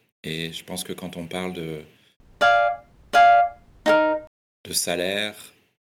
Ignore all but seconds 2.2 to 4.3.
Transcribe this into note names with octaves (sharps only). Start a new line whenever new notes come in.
D5 F5 G#5
D5 F5 G#5
D#4 G4 A#4